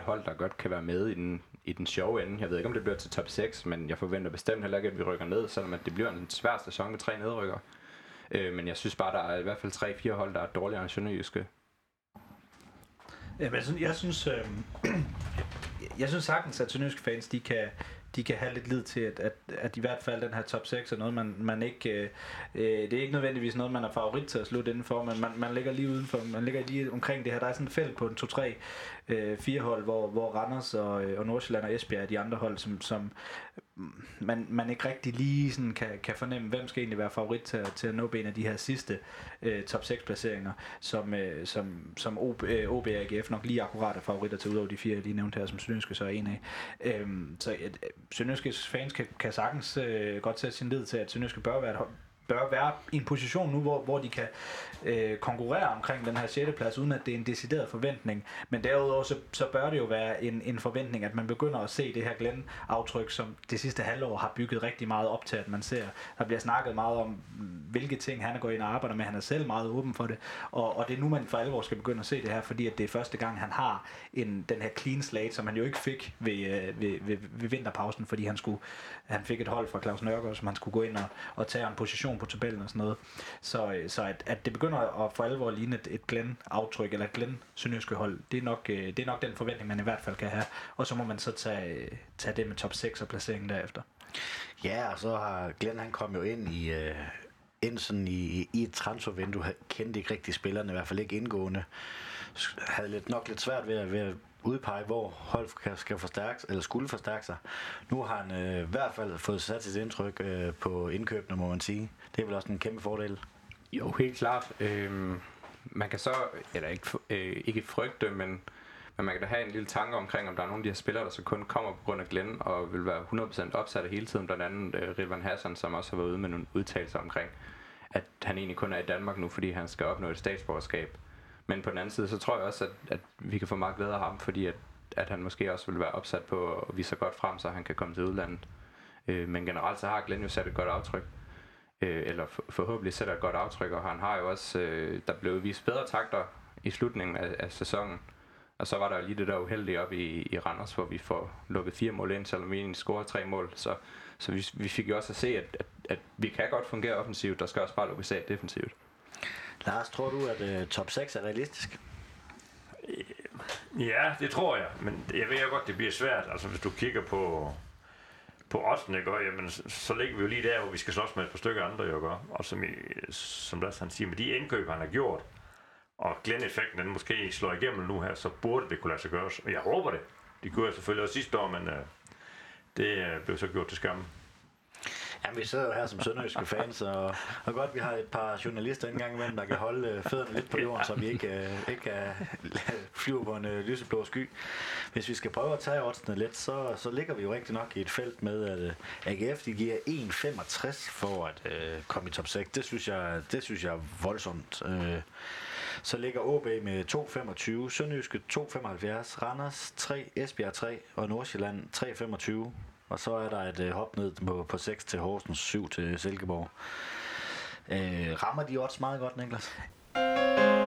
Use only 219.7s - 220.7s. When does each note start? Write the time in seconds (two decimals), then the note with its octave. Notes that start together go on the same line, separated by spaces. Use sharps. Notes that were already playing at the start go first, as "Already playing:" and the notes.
219.95 C4 F5
220.16 C4 C#5
220.37 G#3 C5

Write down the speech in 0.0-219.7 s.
hold, der godt kan være med i den, i den sjove ende. Jeg ved ikke, om det bliver til top 6, men jeg forventer bestemt heller ikke, at vi rykker ned, selvom at det bliver en svær sæson med tre nedrykker. Øh, men jeg synes bare, der er i hvert fald tre-fire hold, der er dårligere end Sønderjyske. Ja, men altså, jeg synes, øh, jeg synes sagtens, at Sønderjyske fans, de kan, de kan have lidt lid til, at, at, at i hvert fald den her top 6 er noget, man, man ikke... Øh, øh, det er ikke nødvendigvis noget, man er favorit til at slutte indenfor, men man, man ligger lige udenfor, man ligger lige omkring det her. Der er sådan et felt på en 2-3 øh, fire hold, hvor, hvor Randers og, øh, og Nordsjælland og Esbjerg er de andre hold, som, som man, man ikke rigtig lige sådan kan, kan fornemme, hvem skal egentlig være favorit til, til at nå en af de her sidste øh, top 6 placeringer, som, øh, som, som OB, øh, OB og AGF nok lige akkurat er favoritter til, udover de fire, jeg lige nævnte her, som Sønderjyske så er en af. Øh, så øh, Sønderjyskes fans kan, kan sagtens øh, godt sætte sin lid til, at Sønderjyske bør være et bør være i en position nu, hvor, hvor de kan øh, konkurrere omkring den her 6. plads, uden at det er en decideret forventning. Men derudover, så, så bør det jo være en, en forventning, at man begynder at se det her Glenn-aftryk, som det sidste halvår har bygget rigtig meget op til, at man ser. Der bliver snakket meget om, hvilke ting han er gået ind og arbejder med. Han er selv meget åben for det. Og, og det er nu, man for alvor skal begynde at se det her, fordi at det er første gang, han har en, den her clean slate, som han jo ikke fik ved, øh, ved, ved, ved vinterpausen, fordi han, skulle, han fik et hold fra Claus Nørgaard, som han skulle gå ind og, og tage en position position på tabellen og sådan noget. Så, øh, så at, at det begynder at for alvor ligne et, et Glenn-aftryk, eller et Glenn sønderjyske hold, det er, nok, øh, det er nok den forventning, man i hvert fald kan have. Og så må man så tage, øh, tage det med top 6 og placeringen derefter. Ja, og så har Glenn, han kom jo ind i... Øh ind sådan i, i et transfervindue, kendte ikke rigtig spillerne, i hvert fald ikke indgående. Havde lidt, nok lidt svært ved at, ved at udpege, hvor hold skal- skal forstærkes, eller skulle forstærke sig. Nu har han øh, i hvert fald fået sat sit indtryk øh, på indkøbene, må man sige. Det er vel også en kæmpe fordel. Jo, helt klart. Øh, man kan så, eller ikke, øh, ikke frygte, men, men man kan da have en lille tanke omkring, om der er nogle af de her spillere, der så kun kommer på grund af Glenn, og vil være 100% opsatte hele tiden, blandt andet øh, Ridvan Hassan, som også har været ude med nogle udtalelser omkring, at han egentlig kun er i Danmark nu, fordi han skal opnå et statsborgerskab. Men på den anden side, så tror jeg også, at, at vi kan få meget glæde af ham, fordi at, at han måske også vil være opsat på at vise sig godt frem, så han kan komme til udlandet. Øh, men generelt så har Glenn jo sat et godt aftryk øh, eller for, forhåbentlig sætter et godt aftryk, og han har jo også, øh, der blev vist bedre takter i slutningen af, af sæsonen. Og så var der jo lige det der uheldige op i, i Randers, hvor vi får lukket fire mål ind, selvom vi egentlig scorer tre mål. Så, så vi, vi fik jo også at se, at, at, at vi kan godt fungere offensivt, der skal også bare lukkes af defensivt. Lars, tror du, at øh, top 6 er realistisk? Ja, det tror jeg, men jeg ved jo godt, det bliver svært. Altså, hvis du kigger på, på oddsen, ikke, og, jamen, så, ligger vi jo lige der, hvor vi skal slås med et par stykker andre, jo, ikke? og som, i, som Lars han siger, med de indkøb, han har gjort, og Glenn-effekten, den måske slår igennem nu her, så burde det kunne lade sig gøre. Og jeg håber det. Det gjorde jeg selvfølgelig også sidste år, men øh, det øh, blev så gjort til skamme. Jamen, vi sidder jo her som sønderjyske fans, og, og godt, vi har et par journalister engang imellem, der kan holde øh, fødderne lidt på jorden, så vi ikke, øh, ikke øh, flyver på en øh, lyseblå sky. Hvis vi skal prøve at tage oddsene lidt, så, så ligger vi jo rigtig nok i et felt med, at øh, AGF de giver 1,65 for at øh, komme i top 6. Det synes jeg, det synes jeg er voldsomt. Øh, så ligger AB med 2,25, Sønderjyske 2,75, Randers 3, Esbjerg 3 og Nordsjælland 3,25. Og så er der et øh, hop ned på, på 6 til Horsens, 7 til Silkeborg. Øh, rammer de odds meget godt, Niklas?